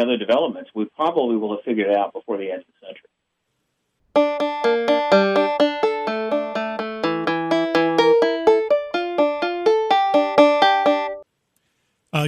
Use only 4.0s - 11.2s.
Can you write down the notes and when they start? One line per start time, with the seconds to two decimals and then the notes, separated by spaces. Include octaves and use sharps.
4.16 D4
4.40 D4
4.64 A#3
4.88 D4
5.12 G3
5.36 D4
5.60 D4
5.83 A4
6.07 A3
6.31 D4
6.55 A3
6.79 A3
7.04 E3
7.27 E3
7.51 E4
7.75 E3
7.98 A#4
8.22 E4
8.47 A4
8.70 D5
8.94 F4
9.18 D4
9.42 F4
9.66 A4
9.91 G4
10.14 D4
10.38 D4
10.62 G4
10.86 D4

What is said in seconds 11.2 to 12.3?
Uh,